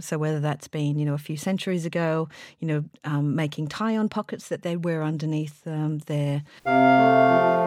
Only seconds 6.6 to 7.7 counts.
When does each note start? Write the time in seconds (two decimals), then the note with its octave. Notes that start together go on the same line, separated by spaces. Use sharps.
6.66 C3 F5
6.98 A3
7.29 F3